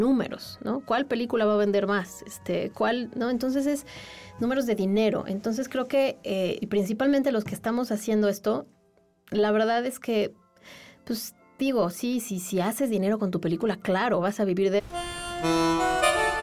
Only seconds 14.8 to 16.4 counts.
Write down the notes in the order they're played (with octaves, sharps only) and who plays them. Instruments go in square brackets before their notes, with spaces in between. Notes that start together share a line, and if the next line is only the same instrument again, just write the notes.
[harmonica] F4
E3
F#4
F4 D5 D#5
A4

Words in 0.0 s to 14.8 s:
números, ¿no? ¿Cuál película va a vender más? Este, ¿cuál? ¿No? Entonces es números de dinero. Entonces creo que, eh, y principalmente los que estamos haciendo esto, la verdad es que, pues digo, sí, sí, si haces dinero con tu película, claro, vas a vivir de